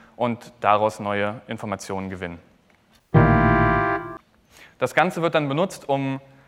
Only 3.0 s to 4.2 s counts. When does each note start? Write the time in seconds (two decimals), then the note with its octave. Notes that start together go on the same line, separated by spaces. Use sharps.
3.14 A1 A#2 D#3 E4 F4 G4